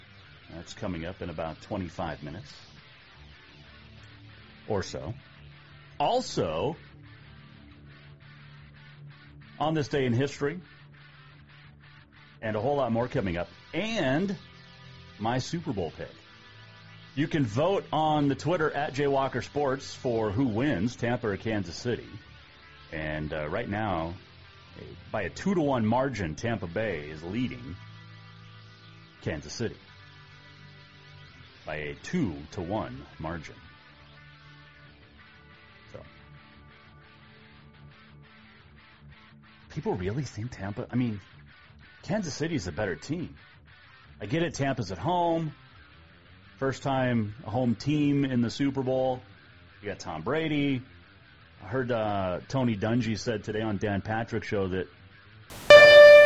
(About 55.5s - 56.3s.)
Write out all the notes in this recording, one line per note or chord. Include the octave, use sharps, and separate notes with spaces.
D5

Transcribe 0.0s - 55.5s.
That's coming up in about 25 minutes or so. Also, on this day in history, and a whole lot more coming up, and my Super Bowl pick. You can vote on the Twitter at Jaywalker Sports for who wins, Tampa or Kansas City. And uh, right now, by a two to one margin, Tampa Bay is leading Kansas City by a two to one margin. People really think Tampa. I mean, Kansas City is a better team. I get it. Tampa's at home. First time home team in the Super Bowl. You got Tom Brady. I heard uh, Tony Dungy said today on Dan Patrick's show that